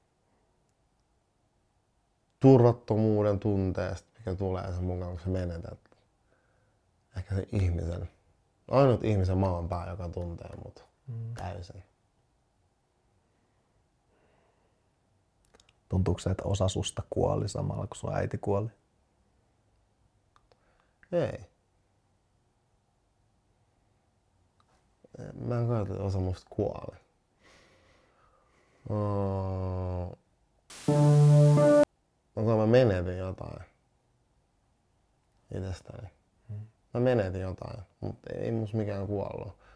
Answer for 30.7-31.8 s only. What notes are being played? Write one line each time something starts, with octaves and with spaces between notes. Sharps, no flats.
D3
D4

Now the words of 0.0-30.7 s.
turvattomuuden tunteesta, mikä tulee sen mukaan, kun sä menetät. Ehkä se ihmisen, ainut ihmisen maan pää, joka tuntee mut mm. täysin. Tuntuuko se, että osa susta kuoli samalla, kun sun äiti kuoli? Ei. mä en koe, että osa musta kuoli. Oh,